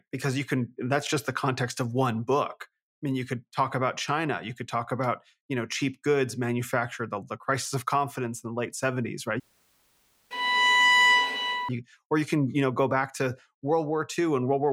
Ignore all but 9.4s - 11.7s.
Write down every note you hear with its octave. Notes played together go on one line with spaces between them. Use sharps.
B5